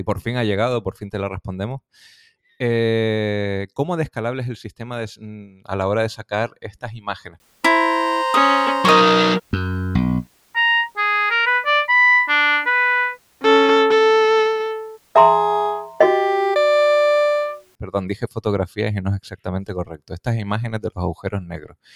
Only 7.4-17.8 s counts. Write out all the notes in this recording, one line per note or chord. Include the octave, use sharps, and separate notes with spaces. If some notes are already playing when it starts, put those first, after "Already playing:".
E4 C5 A#5
C#4 D#6
F#3 D#4 A#4 D#5 C#6
F#2
B1
A#5
G#4
A#4
B4
D5
B5
D4
B4
C#4 A4
A4
G#4 E5 A#5 C6
F#4 G4 D#5
D5